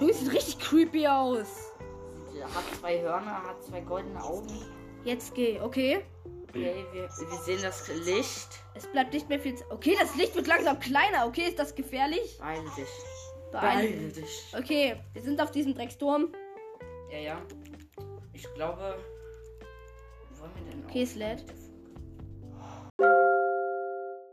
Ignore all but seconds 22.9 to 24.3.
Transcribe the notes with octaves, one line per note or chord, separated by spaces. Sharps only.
G4 C5 F5 F6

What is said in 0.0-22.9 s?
Junge, sieht richtig creepy aus. Hat zwei Hörner, hat zwei goldene Augen. Jetzt geh, okay. Okay, wir, wir sehen das Licht. Es bleibt nicht mehr viel. Z- Okay, das Licht wird langsam kleiner. Okay, ist das gefährlich? Beeile dich. Beeil- dich. Okay, wir sind auf diesem Drecksturm. Ja, ja. Ich glaube. Wo wollen wir denn Okay, lädt.